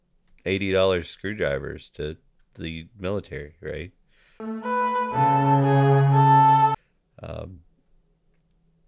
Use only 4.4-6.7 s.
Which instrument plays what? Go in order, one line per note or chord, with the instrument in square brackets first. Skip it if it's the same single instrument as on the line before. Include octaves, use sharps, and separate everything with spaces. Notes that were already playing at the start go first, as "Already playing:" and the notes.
Already playing: [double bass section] A3
[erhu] B4
[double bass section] C#3 [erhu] A4
[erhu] G#4
A4